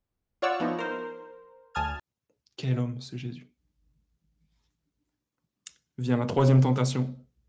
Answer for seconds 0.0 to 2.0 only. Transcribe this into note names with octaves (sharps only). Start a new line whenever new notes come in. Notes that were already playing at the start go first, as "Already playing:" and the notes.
F4 C#5 D5 F#5 C#6 E6
F3 B3 D#4 E4
A#4 C5
D2 G#5 A5 D#6 F6 G#6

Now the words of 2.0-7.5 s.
Quel homme ce Jésus vient la troisième tentation,